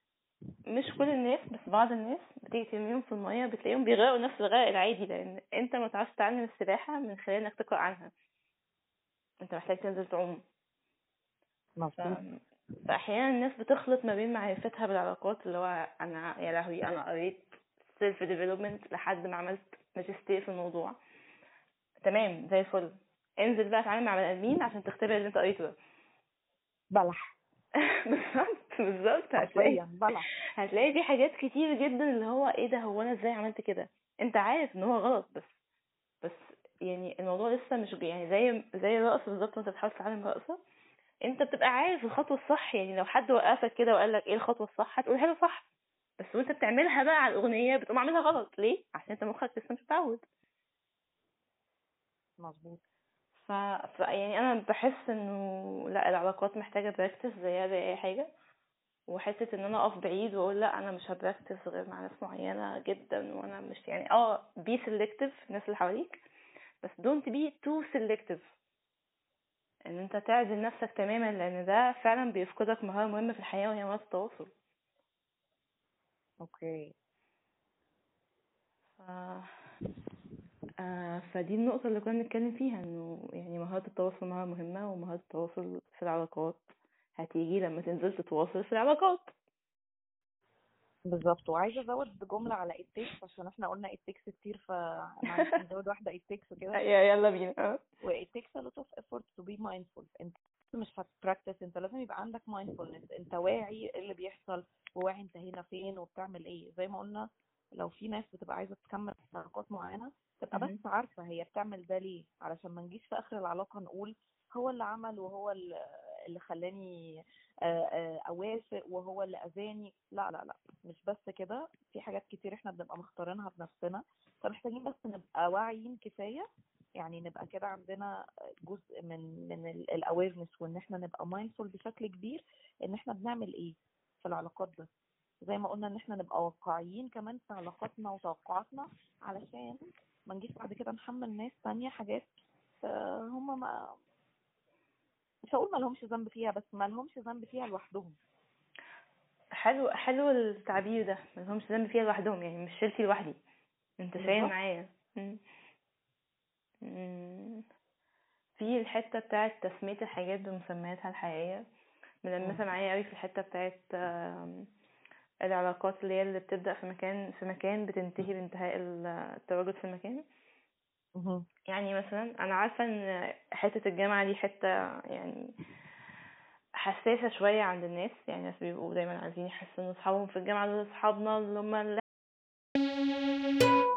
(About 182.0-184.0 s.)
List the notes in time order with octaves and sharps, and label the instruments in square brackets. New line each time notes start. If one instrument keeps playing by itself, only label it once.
[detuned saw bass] C#4
[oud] B4